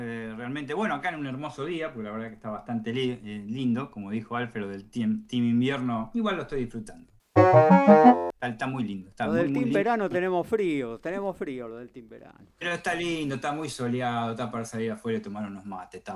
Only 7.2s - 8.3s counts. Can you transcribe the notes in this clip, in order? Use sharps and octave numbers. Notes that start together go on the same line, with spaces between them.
G#2 F#3
B2 D#3
F#3 C#4
D#3 G#3
F2 B3